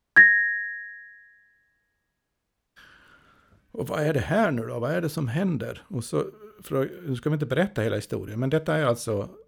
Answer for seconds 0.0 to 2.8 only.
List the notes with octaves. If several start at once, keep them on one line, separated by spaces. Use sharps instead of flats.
G#6 A#6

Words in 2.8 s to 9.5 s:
Och vad är det här nu då? Vad är det som händer? Och så, för, nu ska vi inte berätta hela historien, men detta är alltså,